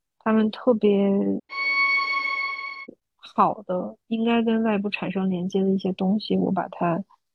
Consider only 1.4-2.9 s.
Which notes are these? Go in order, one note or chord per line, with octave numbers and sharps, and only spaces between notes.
C#6 C#7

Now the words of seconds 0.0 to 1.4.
他们特别。